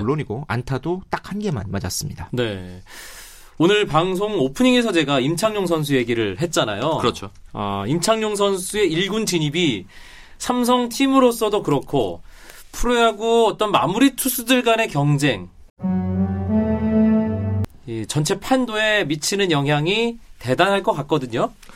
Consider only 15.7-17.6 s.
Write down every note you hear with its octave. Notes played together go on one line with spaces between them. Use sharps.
F#2 F#3
G3
E2 B2 A3
G2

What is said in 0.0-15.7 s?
물론이고 안타도 딱 한 개만 맞았습니다. 네. 오늘 방송 오프닝에서 제가 임창용 선수 얘기를 했잖아요. 그렇죠. 아, 임창용 선수의 1군 진입이 삼성 팀으로서도 그렇고 프로야구 어떤 마무리 투수들 간의 경쟁,